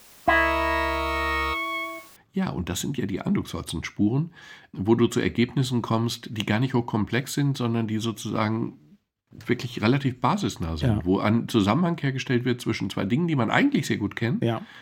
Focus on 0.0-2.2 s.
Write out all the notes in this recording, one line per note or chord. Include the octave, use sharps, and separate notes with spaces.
C#2 E4 A#4 D#5 C#6 E6